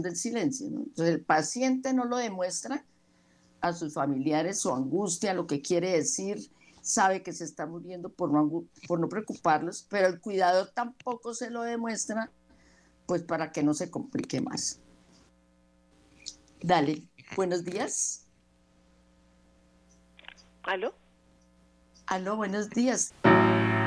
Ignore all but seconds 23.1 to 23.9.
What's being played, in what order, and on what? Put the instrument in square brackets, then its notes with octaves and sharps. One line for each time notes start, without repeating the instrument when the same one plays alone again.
[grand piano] A1 A2 F#3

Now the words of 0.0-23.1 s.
del silencio. Entonces el paciente no lo demuestra a sus familiares su angustia, lo que quiere decir, sabe que se está muriendo por no, por no preocuparlos, pero el cuidador tampoco se lo demuestra, pues para que no se complique más. Dale, buenos días. ¿Aló? Aló, buenos días.